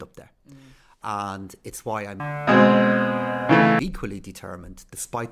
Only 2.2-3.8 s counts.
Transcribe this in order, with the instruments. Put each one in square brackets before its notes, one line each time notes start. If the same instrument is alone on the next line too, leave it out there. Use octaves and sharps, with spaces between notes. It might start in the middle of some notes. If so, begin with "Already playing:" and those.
Already playing: [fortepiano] D3
B2 G#3 C4
C#3 E3 A3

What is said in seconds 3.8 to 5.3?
equally determined, despite